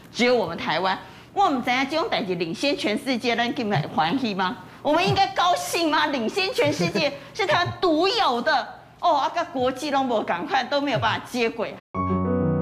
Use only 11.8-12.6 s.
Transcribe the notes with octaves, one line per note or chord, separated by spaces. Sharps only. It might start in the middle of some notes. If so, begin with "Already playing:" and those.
F#2 C#6
F#3
B3
D#3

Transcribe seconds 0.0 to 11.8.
只有我们台湾。我们怎样这种代志领先全世界，那给你们欢喜吗？我们应该高兴吗？领先全世界 是他独有的。哦，啊个国际拢无赶快都没有办法接轨。